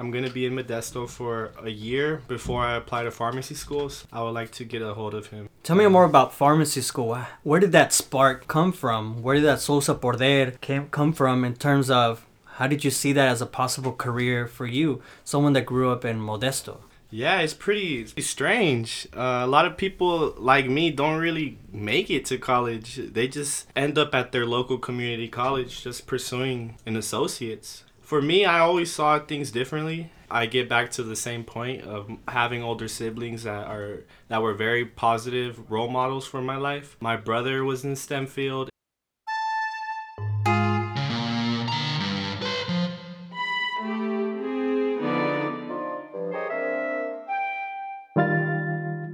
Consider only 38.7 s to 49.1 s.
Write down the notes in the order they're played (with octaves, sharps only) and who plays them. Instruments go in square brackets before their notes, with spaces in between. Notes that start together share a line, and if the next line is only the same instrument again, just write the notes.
[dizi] A5
[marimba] G#2
[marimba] G#3 [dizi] F4 [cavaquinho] G#4
[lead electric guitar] C#3
A#2
D3 A#5
G2
B4 C6
F3
[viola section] B5
A3 G4
C4 G#4
D3 F3 B3 D#4 D5
[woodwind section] F3 D4 D#4 F4
G2 F3
G4 G#4 A#4 C5 C#5 D#5
A#3 C4 D4 A#4 E5
G5
[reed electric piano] D#3 G3 F4 F5 A6